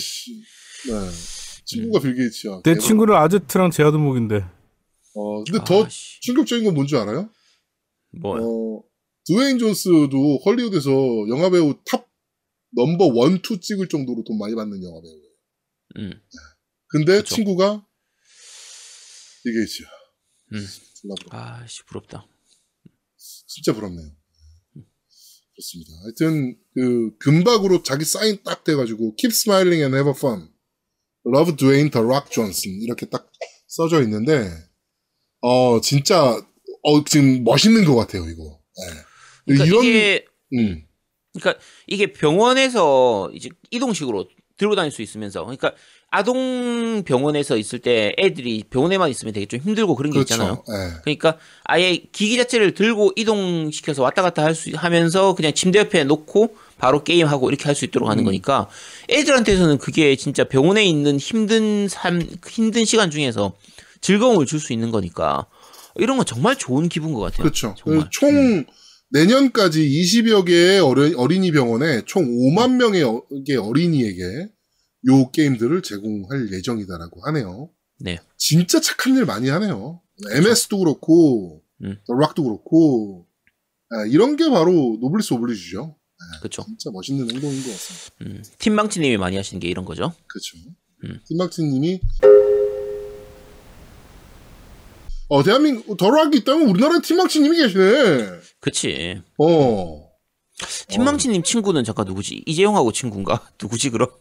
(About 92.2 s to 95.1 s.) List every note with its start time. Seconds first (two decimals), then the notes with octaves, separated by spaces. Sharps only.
92.23 G#4 C5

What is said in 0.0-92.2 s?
씨. 네. 친구가 빌 게이츠야 내 대박. 친구는 아제트랑 제아도목인데. 어, 근데 더 아, 씨. 충격적인 건 뭔지 알아요? 뭐 어, 드웨인 존스도 헐리우드에서 영화배우 top number one, two 찍을 정도로 돈 많이 받는 영화배우예요. 음. 근데 그쵸. 친구가 있죠. 음. 아, 씨 부럽다. 진짜 부럽네요. 그렇습니다. 하여튼 그 금박으로 자기 사인 딱 돼가지고 Keep smiling and have fun. Love Dwayne the Rock Johnson 이렇게 딱 써져 있는데 어 진짜 어 지금 멋있는 것 같아요 이거. 네. 그러니까 이런 이게 음. 그러니까 이게 병원에서 이제 이동식으로 들고 다닐 수 있으면서 그러니까 아동 병원에서 있을 때 애들이 병원에만 있으면 되게 좀 힘들고 그런 게 그렇죠. 있잖아요. 예. 그러니까 아예 기기 자체를 들고 이동시켜서 왔다 갔다 할 수 하면서 그냥 침대 옆에 놓고 바로 게임하고 이렇게 할 수 있도록 하는 음. 거니까 애들한테서는 그게 진짜 병원에 있는 힘든 삶 힘든 시간 중에서 즐거움을 줄 수 있는 거니까 이런 건 정말 좋은 기분 것 같아요. 그렇죠. 정말. 음. 내년까지 20여 개의 어린, 어린이 병원에 총 5만 명의 어, 개 어린이에게 요 게임들을 제공할 예정이다라고 하네요. 네. 진짜 착한 일 많이 하네요. MS도 그렇고, 음. The Rock도 그렇고, 아, 이런 게 바로 노블리스 오블리주죠. 그렇죠. 진짜 멋있는 행동인 것 같습니다. 음, 팀망치님이 많이 하시는 게 이런 거죠. 그렇죠. 음. 팀막치님이